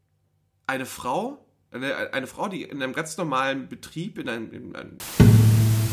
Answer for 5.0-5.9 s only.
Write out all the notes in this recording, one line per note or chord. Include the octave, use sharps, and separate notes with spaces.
A2